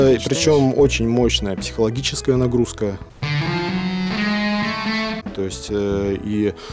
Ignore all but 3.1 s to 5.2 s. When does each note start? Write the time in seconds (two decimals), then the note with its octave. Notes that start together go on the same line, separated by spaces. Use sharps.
3.23 D3
3.41 E3
3.47 F3
3.69 F#3
4.10 A3
4.17 G#3
4.63 A3
4.86 A3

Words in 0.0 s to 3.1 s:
Это причем очень мощная психологическая нагрузка.